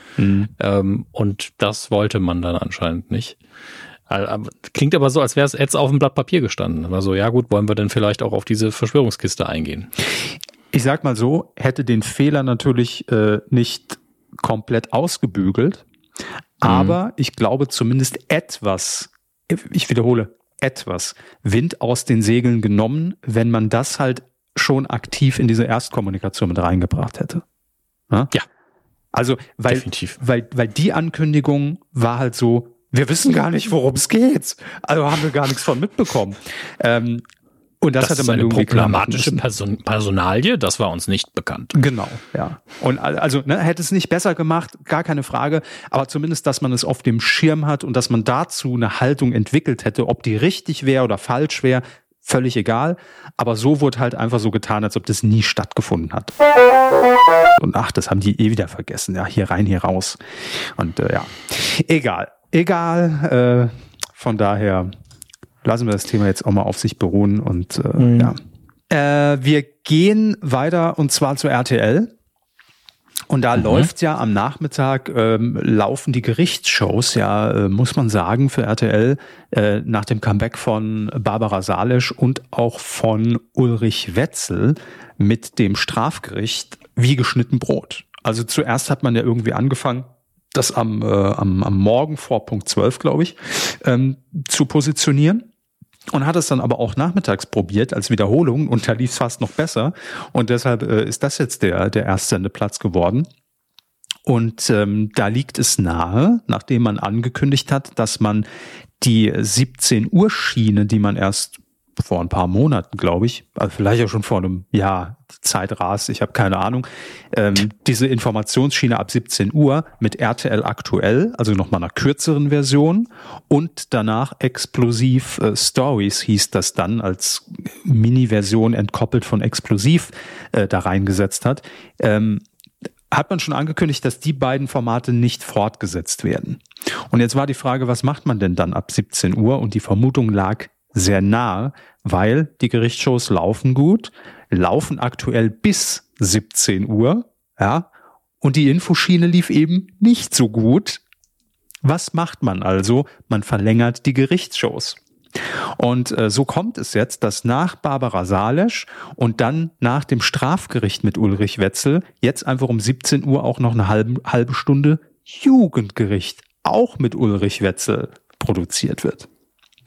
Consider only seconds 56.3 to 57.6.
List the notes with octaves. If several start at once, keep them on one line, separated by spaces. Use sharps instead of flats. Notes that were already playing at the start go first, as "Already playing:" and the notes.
D4
B3
C4
C#2
B3
B5
E3
F5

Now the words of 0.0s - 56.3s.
Mhm. Ähm, und das wollte man dann anscheinend nicht. Klingt aber so, als wäre es jetzt auf dem Blatt Papier gestanden. Also ja gut, wollen wir denn vielleicht auch auf diese Verschwörungskiste eingehen? Ich sag mal so, hätte den Fehler natürlich äh, nicht komplett ausgebügelt, aber mhm. ich glaube zumindest etwas, ich wiederhole, etwas Wind aus den Segeln genommen, wenn man das halt schon aktiv in diese Erstkommunikation mit reingebracht hätte. Ja. ja. Also, weil, Definitiv. weil, weil die Ankündigung war halt so, wir wissen gar nicht, worum es geht. Also haben wir gar nichts von mitbekommen. Ähm, und das, das hatte man ist eine problematische Person Personalie, das war uns nicht bekannt. Genau, ja. Und also ne, hätte es nicht besser gemacht, gar keine Frage, aber zumindest, dass man es auf dem Schirm hat und dass man dazu eine Haltung entwickelt hätte, ob die richtig wäre oder falsch wäre, völlig egal. Aber so wurde halt einfach so getan, als ob das nie stattgefunden hat.